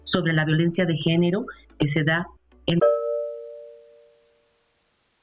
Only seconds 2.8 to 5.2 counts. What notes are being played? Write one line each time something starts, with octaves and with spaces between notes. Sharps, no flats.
A#4 D5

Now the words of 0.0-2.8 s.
sobre la violencia de género que se da en